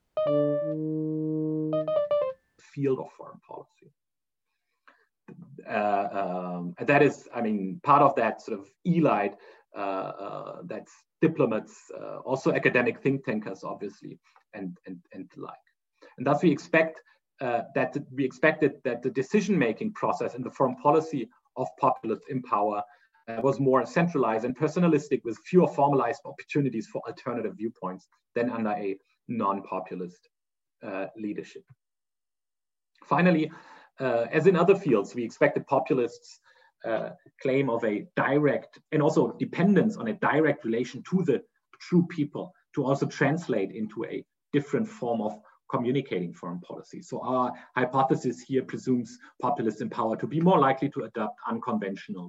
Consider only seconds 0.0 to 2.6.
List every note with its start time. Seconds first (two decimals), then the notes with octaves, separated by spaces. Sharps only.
0.17 D#5
0.27 D3 D5
0.64 D#3
1.73 D#5
1.88 D#5
1.96 D5
2.11 D5
2.22 C5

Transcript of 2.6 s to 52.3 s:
field of foreign policy. Uh, um, that is, I mean, part of that sort of elite, uh, uh, that's diplomats, uh, also academic think tankers, obviously, and, and, and the like. And thus we expect uh, that we expected that the decision-making process in the foreign policy of populists in power was more centralized and personalistic with fewer formalized opportunities for alternative viewpoints than under a non-populist uh, leadership. Finally, uh, as in other fields, we expected populists uh, claim of a direct and also dependence on a direct relation to the true people to also translate into a different form of communicating foreign policy. So our hypothesis here presumes populists in power to be more likely to adopt unconventional